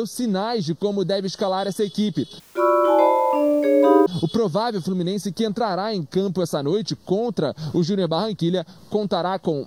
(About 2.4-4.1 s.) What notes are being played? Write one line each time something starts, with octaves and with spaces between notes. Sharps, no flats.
F4 F#4 D5 B5 C#6 E6
E4 F#4 D5 G#5 A5
C5 D#5 A5 B5
D4 D5
D4 G#4 C#5
D#4 G4 G#4 F5 B5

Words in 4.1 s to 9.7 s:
O provável Fluminense que entrará em campo essa noite contra o Júnior Barranquilha contará com